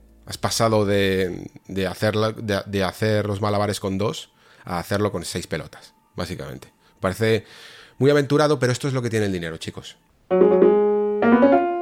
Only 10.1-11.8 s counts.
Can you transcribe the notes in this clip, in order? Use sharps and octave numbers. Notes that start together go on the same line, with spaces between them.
F#3
G#3
F#3
G#3
A#3
B3
C#4
F4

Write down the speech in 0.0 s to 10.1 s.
Has pasado de, de, hacer, de, hacer los malabares con dos a hacerlo con seis pelotas, básicamente. Parece muy aventurado, pero esto es lo que tiene el dinero, chicos.